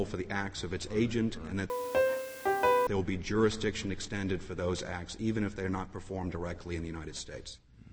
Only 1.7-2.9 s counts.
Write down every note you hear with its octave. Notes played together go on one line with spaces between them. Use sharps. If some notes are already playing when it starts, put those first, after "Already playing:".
Already playing: B4
C5
G4
B4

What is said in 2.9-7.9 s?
there will be jurisdiction extended for those acts, even if they're not performed directly in the United States.